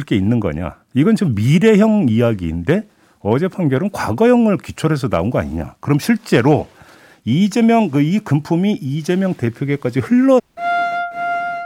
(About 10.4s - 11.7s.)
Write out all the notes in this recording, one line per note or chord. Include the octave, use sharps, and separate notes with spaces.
F5
F5